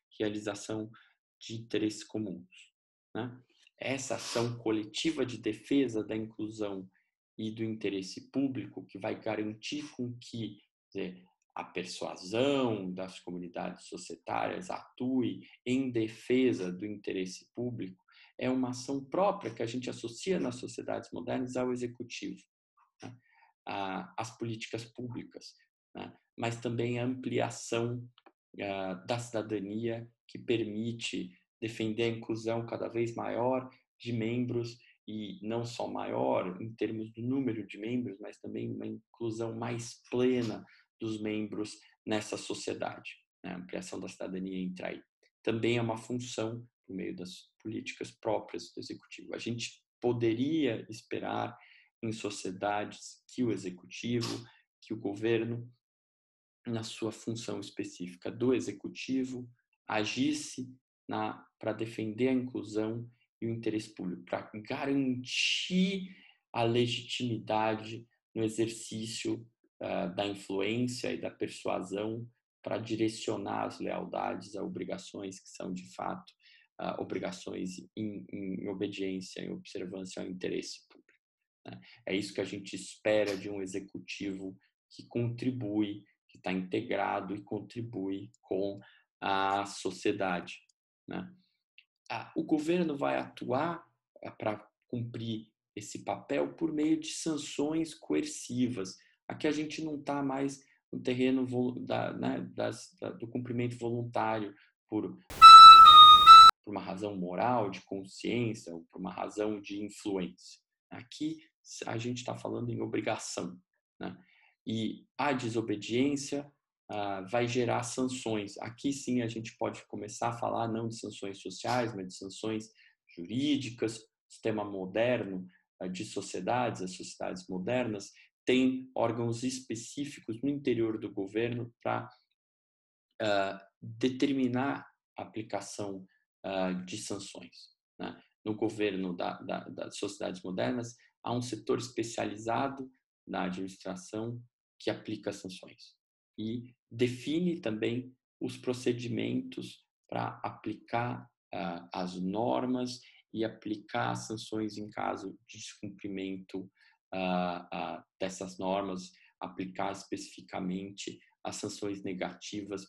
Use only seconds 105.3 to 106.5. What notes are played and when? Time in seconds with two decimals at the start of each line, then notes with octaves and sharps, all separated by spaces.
105.42 E6
105.85 D#6
106.26 E6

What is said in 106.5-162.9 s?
por uma razão moral, de consciência, ou por uma razão de influência. Aqui a gente está falando em obrigação. Né? E a desobediência uh, vai gerar sanções. Aqui sim a gente pode começar a falar não de sanções sociais, mas de sanções jurídicas. Sistema moderno uh, de sociedades, as sociedades modernas, tem órgãos específicos no interior do governo para ah, determinar a aplicação de sanções. Né? No governo da, da, das sociedades modernas, há um setor especializado na administração que aplica sanções e define também os procedimentos para aplicar uh, as normas e aplicar sanções em caso de descumprimento uh, uh, dessas normas, aplicar especificamente as sanções negativas